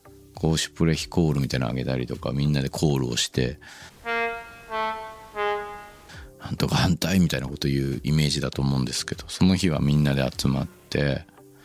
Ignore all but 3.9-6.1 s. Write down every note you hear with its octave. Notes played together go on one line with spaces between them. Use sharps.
A#3
A3
G#3